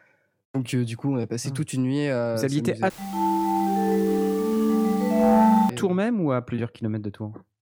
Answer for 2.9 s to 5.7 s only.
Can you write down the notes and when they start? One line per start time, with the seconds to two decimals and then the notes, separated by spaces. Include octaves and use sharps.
2.98 G3
3.13 E4 A5
3.30 E4
3.39 A5
3.44 G3 G5
3.60 G3
3.66 G4
3.75 E4 A4
3.92 G3
4.07 D4 A4
4.22 D4
4.38 A3
4.53 D4
4.70 G3
4.85 G3
5.00 A3 B4
5.10 E5
5.16 A3 G5
5.31 G3 A5
5.47 G3